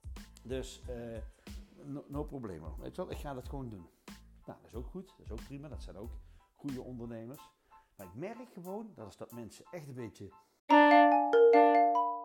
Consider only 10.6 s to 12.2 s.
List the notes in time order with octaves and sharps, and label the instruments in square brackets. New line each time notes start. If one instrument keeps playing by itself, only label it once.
[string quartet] D4 [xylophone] A#5
[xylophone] F5
G#5
A#4
[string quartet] D4 [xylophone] F5
[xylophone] F5
B5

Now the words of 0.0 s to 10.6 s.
Dus uh, no, no probleem. Weet je wel, ik ga dat gewoon doen. Nou, dat is ook goed, dat is ook prima, dat zijn ook goede ondernemers. Maar ik merk gewoon dat als dat mensen echt een beetje